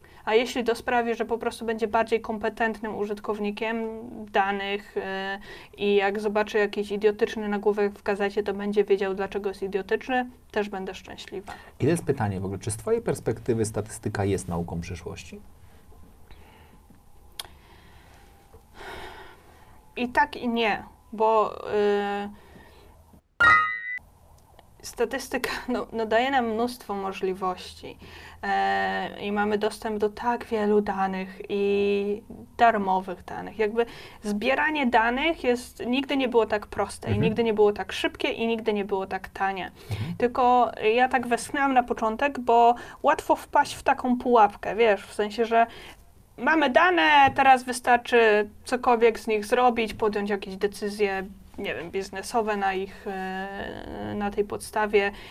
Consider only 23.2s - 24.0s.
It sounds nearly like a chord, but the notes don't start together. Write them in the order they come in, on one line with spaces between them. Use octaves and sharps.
F6 A#6 D#6 B6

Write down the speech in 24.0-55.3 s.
statystyka no, no daje nam mnóstwo możliwości e, i mamy dostęp do tak wielu danych i darmowych danych. Jakby zbieranie danych jest, nigdy nie było tak proste i Mhm. nigdy nie było tak szybkie i nigdy nie było tak tanie. Tylko ja tak westchnęłam na początek, bo łatwo wpaść w taką pułapkę, wiesz, w sensie, że mamy dane, teraz wystarczy cokolwiek z nich zrobić, podjąć jakieś decyzje, nie wiem, biznesowe na ich, e, na tej podstawie